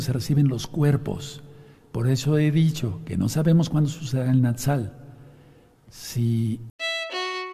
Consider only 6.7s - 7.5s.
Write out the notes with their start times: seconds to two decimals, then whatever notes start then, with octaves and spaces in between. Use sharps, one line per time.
6.80 E5
7.12 F#4